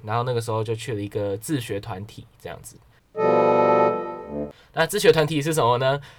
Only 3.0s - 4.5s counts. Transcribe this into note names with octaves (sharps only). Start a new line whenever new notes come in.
B2 F3 G3 A4 D#5
D2